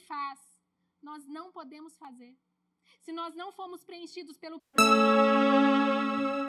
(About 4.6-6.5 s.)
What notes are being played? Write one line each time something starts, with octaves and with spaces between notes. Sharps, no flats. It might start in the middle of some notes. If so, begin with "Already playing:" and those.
A3 C#4 E6